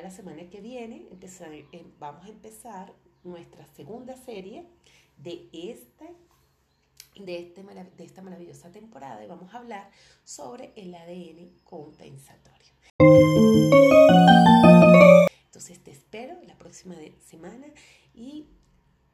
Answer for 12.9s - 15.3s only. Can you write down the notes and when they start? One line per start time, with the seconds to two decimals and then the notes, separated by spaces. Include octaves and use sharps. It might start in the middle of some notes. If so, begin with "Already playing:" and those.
13.00 D#3 C5
13.17 D#3
13.36 A3
13.54 D#3
13.72 C#4 C#5
13.91 C#4 D#5
14.09 F3 F#5
14.27 A#3 G5
14.46 A#3 A5
14.63 F3 D#5
14.82 F3 D#5
14.94 C#5
15.00 F3 D5